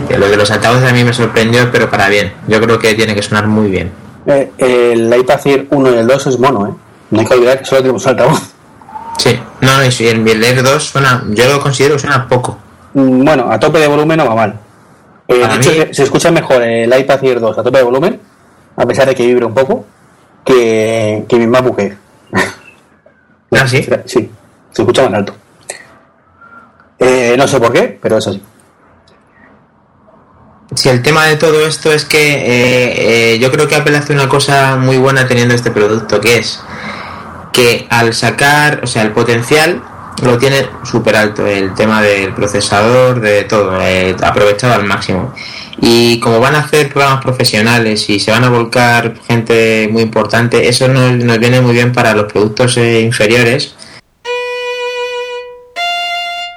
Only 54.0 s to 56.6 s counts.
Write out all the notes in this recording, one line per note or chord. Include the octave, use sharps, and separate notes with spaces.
B4
F5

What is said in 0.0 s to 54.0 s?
lo de los altavoces a mí me sorprendió, pero para bien, yo creo que tiene que sonar muy bien. Eh, el iPad Air 1 y el 2 es mono, ¿eh? No hay que olvidar que solo tenemos altavoz. Sí, no, y el Air 2 suena, yo lo considero que suena poco. Mm, bueno, a tope de volumen no va mal. Eh, se escucha mejor el iPad Air 2 a tope de volumen, a pesar de que vibre un poco, que, que mi MacBook Air. ¿Ah, sí? Sí, se escucha más alto. Eh, no sé por qué, pero es así. Sí, el tema de todo esto es que eh, eh, yo creo que Apple hace una cosa muy buena teniendo este producto, que es que al sacar, o sea, el potencial lo tiene súper alto, el tema del procesador, de todo, eh, aprovechado al máximo. Y como van a hacer programas profesionales y se van a volcar gente muy importante, eso nos, nos viene muy bien para los productos eh, inferiores,